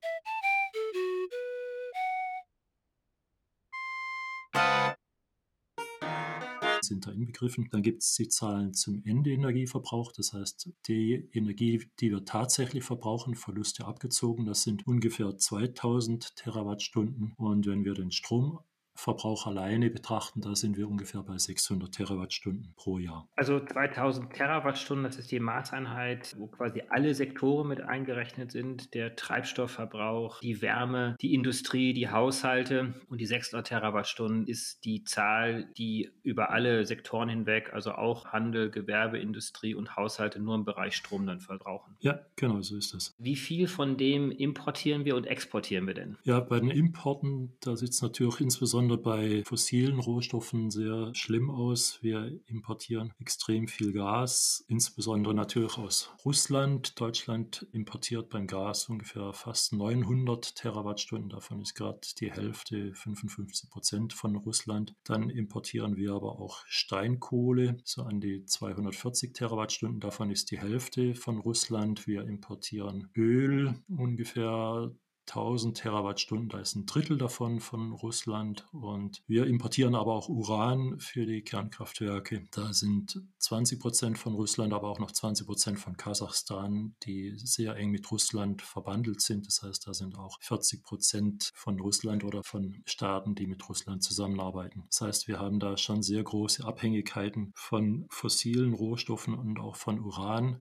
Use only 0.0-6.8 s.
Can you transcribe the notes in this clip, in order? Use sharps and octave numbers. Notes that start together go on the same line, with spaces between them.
E5
A5
G5
A4
F#4
B4
F#5
C6
C#2 B4 C5 D#5 F5 F#5 A5
A#4
E2 A#2 D#3
B3
G#3 A#3 F4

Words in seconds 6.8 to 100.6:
sind da inbegriffen. Dann gibt es die Zahlen zum Endeenergieverbrauch, das heißt die Energie, die wir tatsächlich verbrauchen, Verluste abgezogen, das sind ungefähr 2000 Terawattstunden. Und wenn wir den Strom Verbrauch alleine betrachten, da sind wir ungefähr bei 600 Terawattstunden pro Jahr. Also 2000 Terawattstunden, das ist die Maßeinheit, wo quasi alle Sektoren mit eingerechnet sind, der Treibstoffverbrauch, die Wärme, die Industrie, die Haushalte und die 600 Terawattstunden ist die Zahl, die über alle Sektoren hinweg, also auch Handel, Gewerbe, Industrie und Haushalte nur im Bereich Strom dann verbrauchen. Ja, genau, so ist das. Wie viel von dem importieren wir und exportieren wir denn? Ja, bei den Importen, da es natürlich insbesondere insbesondere bei fossilen Rohstoffen sehr schlimm aus. Wir importieren extrem viel Gas, insbesondere natürlich aus Russland. Deutschland importiert beim Gas ungefähr fast 900 Terawattstunden. Davon ist gerade die Hälfte, 55 Prozent von Russland. Dann importieren wir aber auch Steinkohle, so an die 240 Terawattstunden. Davon ist die Hälfte von Russland. Wir importieren Öl, ungefähr 1000 Terawattstunden, da ist ein Drittel davon von Russland. Und wir importieren aber auch Uran für die Kernkraftwerke. Da sind 20 Prozent von Russland, aber auch noch 20 Prozent von Kasachstan, die sehr eng mit Russland verbandelt sind. Das heißt, da sind auch 40 Prozent von Russland oder von Staaten, die mit Russland zusammenarbeiten. Das heißt, wir haben da schon sehr große Abhängigkeiten von fossilen Rohstoffen und auch von Uran.